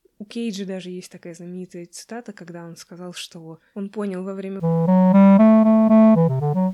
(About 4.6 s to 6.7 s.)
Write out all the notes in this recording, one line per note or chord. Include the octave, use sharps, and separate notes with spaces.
E3
F#3
G3
A3
A3
A3
E3
C3
D3
F#3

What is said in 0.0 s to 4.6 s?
У Кейджа даже есть такая знаменитая цитата, когда он сказал, что он понял во время